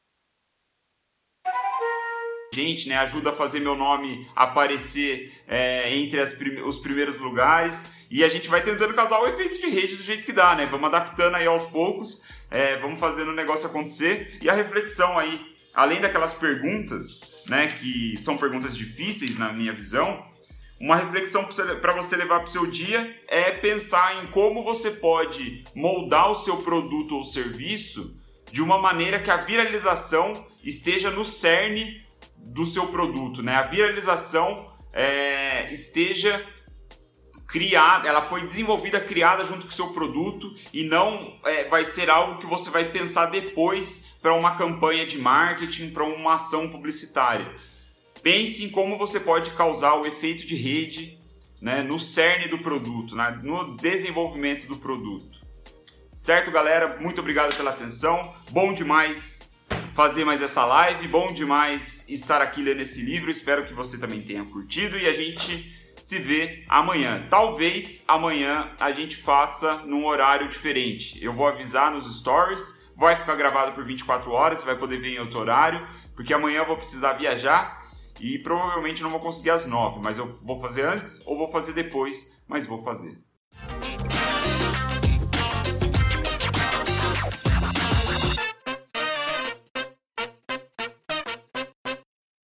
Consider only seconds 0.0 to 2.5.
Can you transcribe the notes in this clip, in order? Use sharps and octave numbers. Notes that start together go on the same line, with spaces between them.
F#5
B5
G5
C6
A#4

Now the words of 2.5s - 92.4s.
gente, né? Ajuda a fazer meu nome aparecer é, entre prim os primeiros lugares e a gente vai tentando casar o efeito de rede do jeito que dá, né? Vamos adaptando aí aos poucos, é, vamos fazendo o negócio acontecer e a reflexão aí, além daquelas perguntas, né? Que são perguntas difíceis na minha visão uma reflexão para você levar para o seu dia é pensar em como você pode moldar o seu produto ou serviço de uma maneira que a viralização esteja no cerne do seu produto, né? A viralização é, esteja criada, ela foi desenvolvida, criada junto com o seu produto e não é, vai ser algo que você vai pensar depois para uma campanha de marketing, para uma ação publicitária. Pense em como você pode causar o efeito de rede né, no cerne do produto, né, no desenvolvimento do produto. Certo, galera? Muito obrigado pela atenção. Bom demais fazer mais essa live, bom demais estar aqui lendo esse livro. Espero que você também tenha curtido e a gente se vê amanhã. Talvez amanhã a gente faça num horário diferente. Eu vou avisar nos stories, vai ficar gravado por 24 horas, você vai poder ver em outro horário, porque amanhã eu vou precisar viajar e provavelmente não vou conseguir às 9, mas eu vou fazer antes ou vou fazer depois, mas vou fazer.